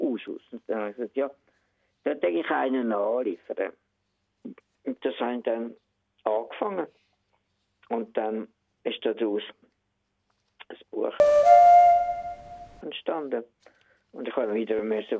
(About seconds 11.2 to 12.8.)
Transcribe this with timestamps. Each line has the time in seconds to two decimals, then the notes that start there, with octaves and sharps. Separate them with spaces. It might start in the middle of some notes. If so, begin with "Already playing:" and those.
Already playing: D5
11.45 F5